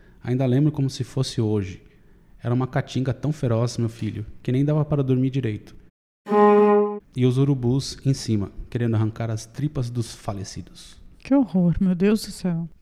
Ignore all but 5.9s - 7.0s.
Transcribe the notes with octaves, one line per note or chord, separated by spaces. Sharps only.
G#3